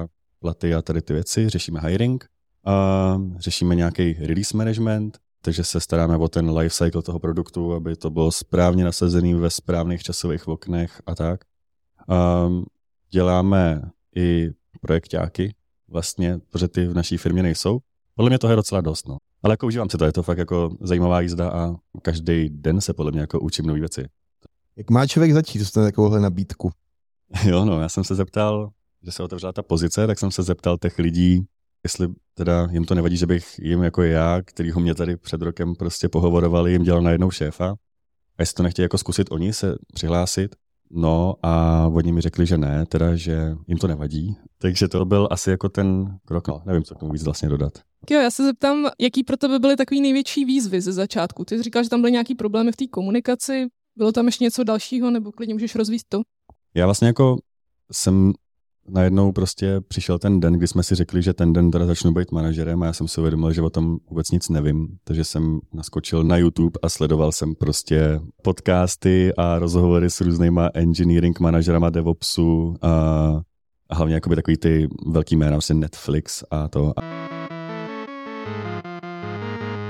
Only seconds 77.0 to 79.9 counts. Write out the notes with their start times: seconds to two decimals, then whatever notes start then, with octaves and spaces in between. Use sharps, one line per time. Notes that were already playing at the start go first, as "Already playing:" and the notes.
Already playing: E3
77.11 C#4
77.31 E3
77.50 E3
77.69 A3
77.88 C#4
78.07 C#4
78.26 A3
78.45 G#2
78.65 F3
78.84 F3
79.03 F3
79.22 G#2
79.42 A#3
79.61 G#2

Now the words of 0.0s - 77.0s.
platy a tady ty věci, řešíme hiring, a řešíme nějaký release management, takže se staráme o ten life cycle toho produktu, aby to bylo správně nasazený ve správných časových oknech a tak. Um, děláme i projektáky, vlastně, protože ty v naší firmě nejsou. Podle mě toho je docela dost, no. Ale jako užívám si to, je to fakt jako zajímavá jízda a každý den se podle mě jako učím nové věci. Jak má člověk začít dostat takovouhle nabídku? Jo, no, já jsem se zeptal, že se otevřela ta pozice, tak jsem se zeptal těch lidí, jestli teda jim to nevadí, že bych jim jako já, který ho mě tady před rokem prostě pohovorovali, jim dělal najednou šéfa. A jestli to nechtějí jako zkusit oni se přihlásit, No a oni mi řekli, že ne, teda, že jim to nevadí. Takže to byl asi jako ten krok, no, nevím, co k tomu víc vlastně dodat. Jo, já se zeptám, jaký pro tebe byly takový největší výzvy ze začátku? Ty jsi říkal, že tam byly nějaký problémy v té komunikaci, bylo tam ještě něco dalšího, nebo klidně můžeš rozvíct to? Já vlastně jako jsem najednou prostě přišel ten den, kdy jsme si řekli, že ten den teda začnu být manažerem a já jsem si uvědomil, že o tom vůbec nic nevím. Takže jsem naskočil na YouTube a sledoval jsem prostě podcasty a rozhovory s různýma engineering manažerama DevOpsu a, a hlavně jakoby takový ty velký jména, vlastně Netflix a to.